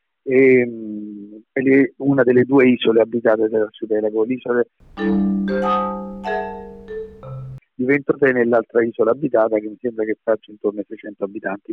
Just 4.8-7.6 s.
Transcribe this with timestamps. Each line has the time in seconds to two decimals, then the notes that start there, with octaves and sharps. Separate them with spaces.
4.97 G3 D4 E4 A4
5.48 G4 C5 F6
5.62 F#5 G#5 A5 D#6 E6
6.24 G#4 A#4 E5 F#5 A5
6.88 A4
7.23 C3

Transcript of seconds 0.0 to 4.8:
e, è una delle due isole abitate dell'arcipelago, l'isola